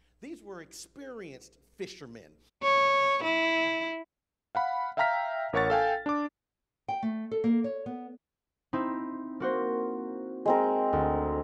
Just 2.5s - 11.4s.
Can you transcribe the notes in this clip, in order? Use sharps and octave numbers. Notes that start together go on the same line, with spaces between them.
C#5
E4
F5 F#5 B5
E5 F5 G5 A#5 F6 B6
A1 A#4 C#5 F#5 C#6 A6
A4 F5 G5 G#5
D4 D6
G5
A3
A4
A#3
C#5
B3
C4 D#4 E4
A#3 F#4 C5
G#3 C4 A#4
D2